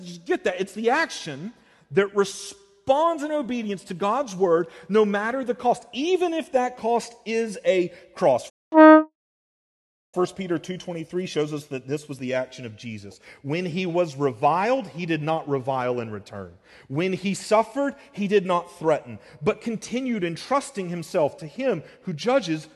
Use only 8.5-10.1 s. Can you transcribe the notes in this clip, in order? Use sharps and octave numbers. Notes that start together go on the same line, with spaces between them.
D#4